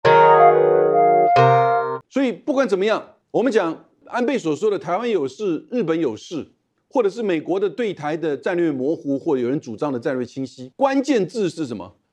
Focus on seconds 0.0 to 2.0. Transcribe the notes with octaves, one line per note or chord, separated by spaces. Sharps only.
D#3 F#3 G#4 A#5
F5
B4
F5
C3 A#4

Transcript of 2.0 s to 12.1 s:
所以不管怎么样，我们讲。安倍所说的“台湾有事，日本有事”，或者是美国的对台的战略模糊，或有人主张的战略清晰，关键字是什么？